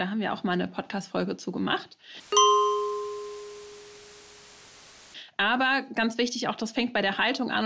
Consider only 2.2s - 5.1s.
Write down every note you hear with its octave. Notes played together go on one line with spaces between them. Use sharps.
G#4 C6